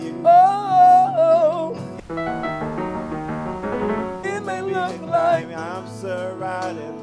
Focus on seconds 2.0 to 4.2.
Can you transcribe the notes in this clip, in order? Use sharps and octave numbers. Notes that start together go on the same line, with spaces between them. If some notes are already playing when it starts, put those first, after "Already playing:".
E3
E5
D#2 F#5
D#3 E5
D#2 A4
F#3 D#4
D#2
D#3
D#2
F#3
G#2 C#4
B3
F#3 G#3
A3
F#3 C#4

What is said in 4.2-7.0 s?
look like. I'm surrounded,